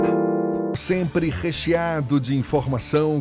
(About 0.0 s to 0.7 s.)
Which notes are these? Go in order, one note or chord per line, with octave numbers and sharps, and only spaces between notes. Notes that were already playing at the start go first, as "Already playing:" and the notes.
Already playing: E3 G3 A#3 F4 A4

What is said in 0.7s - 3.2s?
sempre, recheado de informação